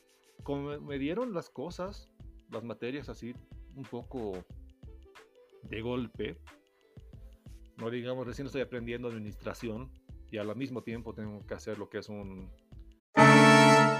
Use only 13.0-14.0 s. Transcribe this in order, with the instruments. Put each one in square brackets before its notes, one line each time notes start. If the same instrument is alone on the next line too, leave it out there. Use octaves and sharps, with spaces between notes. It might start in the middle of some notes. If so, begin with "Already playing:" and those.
[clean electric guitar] C#3 A3 D4 [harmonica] A4 A#4 E5